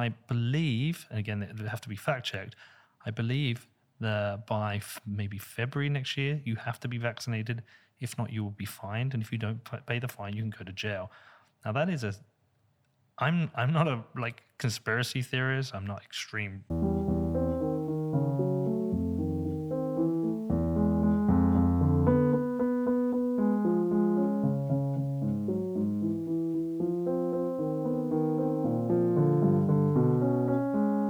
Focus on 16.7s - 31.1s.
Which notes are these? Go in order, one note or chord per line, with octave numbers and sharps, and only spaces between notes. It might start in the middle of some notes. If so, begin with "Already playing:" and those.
Already playing: E2
G3
E2
C4
D#3
D#3
C#3
F#3
A3
F2
D#3
D#3
C4
E3
A3
E2
G#3
G#3
F2
F2
D3
B3
B3
B3
B3
B3
G#3
F3
G#3
C#4
C#3
C#3
C#3
G#2
F#3
G#2
E3
E3
E3
F3
C4
C4
D#3
B3
D#3
C4
A#2
F3
D3
G2
D3
B2
C#4
C#4
G#3